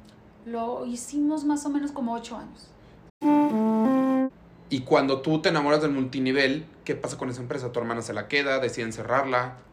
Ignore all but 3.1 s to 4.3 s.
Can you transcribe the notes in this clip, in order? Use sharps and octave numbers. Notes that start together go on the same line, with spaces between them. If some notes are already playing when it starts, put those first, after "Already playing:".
D4
A3
C4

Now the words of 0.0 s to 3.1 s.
Lo hicimos más o menos como 8 años.